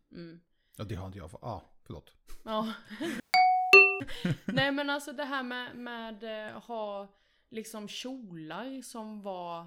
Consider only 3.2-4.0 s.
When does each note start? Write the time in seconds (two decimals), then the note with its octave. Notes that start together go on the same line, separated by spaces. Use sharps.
3.34 F#5
3.73 G4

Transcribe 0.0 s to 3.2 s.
Mm. Ja, det har inte jag. Ja, ah, förlåt. Ja.